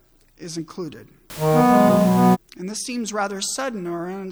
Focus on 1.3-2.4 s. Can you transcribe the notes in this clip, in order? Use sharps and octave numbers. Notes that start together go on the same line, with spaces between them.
D#3
F#3 B3
G#3
B2
B2
B3